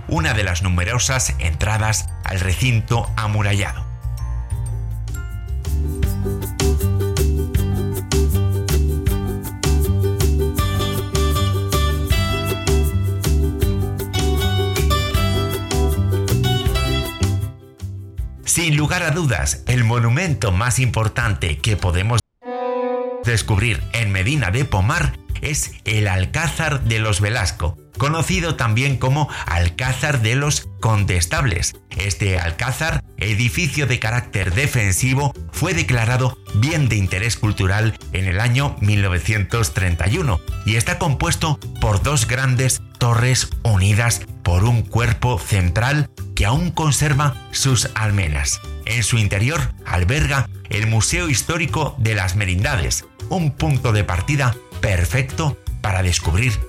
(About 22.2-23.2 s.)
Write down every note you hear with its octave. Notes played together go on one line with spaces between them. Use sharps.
B3 C4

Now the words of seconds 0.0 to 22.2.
una de las numerosas entradas al recinto amurallado. Sin lugar a dudas, el monumento más importante que podemos